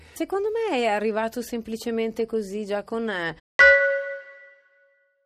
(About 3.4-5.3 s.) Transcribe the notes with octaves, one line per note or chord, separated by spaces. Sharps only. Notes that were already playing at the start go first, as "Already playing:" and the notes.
C#5 F#6 B6